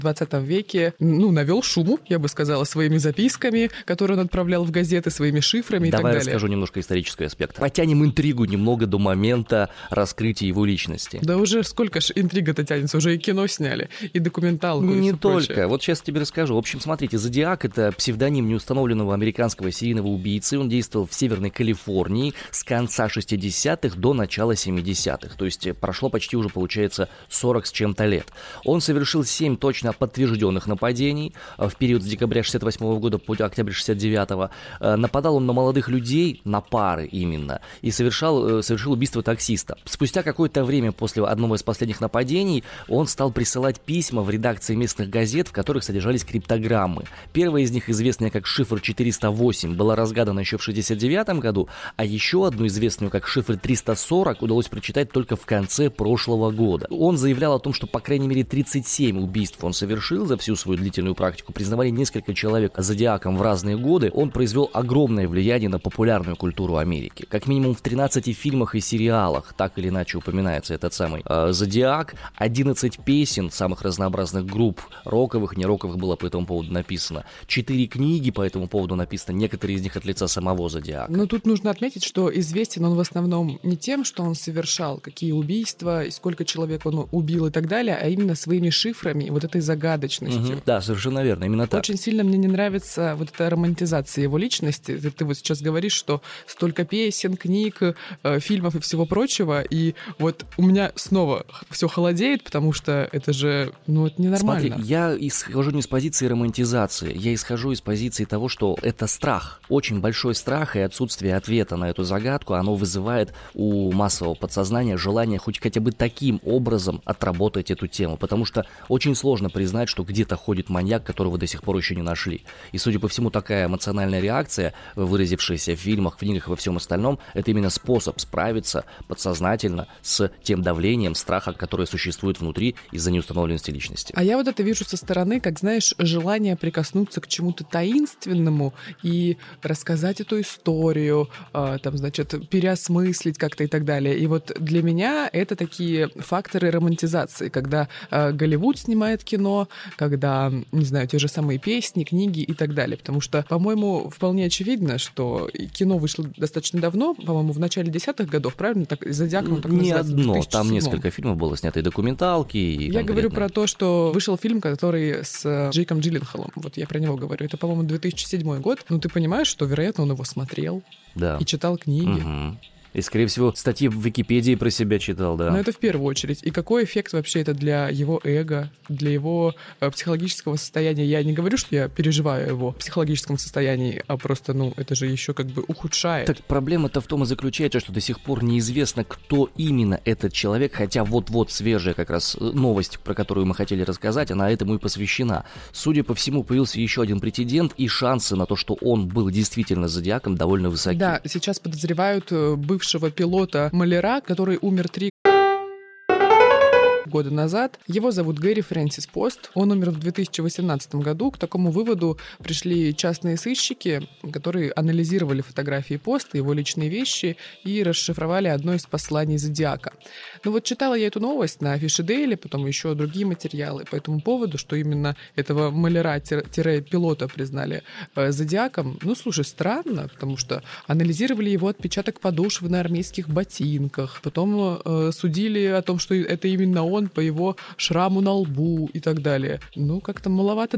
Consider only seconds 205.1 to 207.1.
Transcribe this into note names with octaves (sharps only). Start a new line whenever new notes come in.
G4
F#4
G4
A4
B4
C#5
C#5
B4
B4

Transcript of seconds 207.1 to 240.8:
года назад. Его зовут Гэри Фрэнсис Пост. Он умер в 2018 году. К такому выводу пришли частные сыщики, которые анализировали фотографии Поста, его личные вещи и расшифровали одно из посланий Зодиака. Ну вот читала я эту новость на Афише Дейли, потом еще другие материалы по этому поводу, что именно этого Маляра-пилота признали э, Зодиаком. Ну, слушай, странно, потому что анализировали его отпечаток подошвы на армейских ботинках, потом э, судили о том, что это именно он по его шраму на лбу и так далее. Ну, как-то маловато